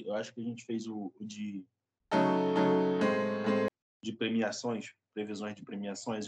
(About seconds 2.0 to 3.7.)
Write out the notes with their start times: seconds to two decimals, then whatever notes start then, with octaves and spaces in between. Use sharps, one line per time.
2.11 C#3 F#3 A3 D#4 A4
2.56 C#3 F#3 A3 D#4 A4
3.00 A2 G#3 C4
3.44 A2 G#3 C4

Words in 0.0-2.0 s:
Eu acho que a gente fez o, o de,